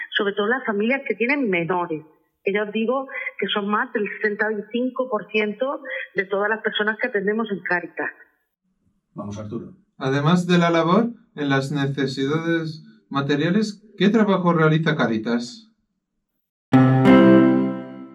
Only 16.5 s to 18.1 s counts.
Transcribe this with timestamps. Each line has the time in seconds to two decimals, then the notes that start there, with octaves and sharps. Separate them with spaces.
16.73 C3
17.05 G3 C4 E4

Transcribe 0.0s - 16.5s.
sobre todo las familias que tienen menores. Que ya os digo que son más del 65% de todas las personas que atendemos en Cáritas. Vamos, Arturo. Además de la labor en las necesidades materiales, ¿qué trabajo realiza Cáritas?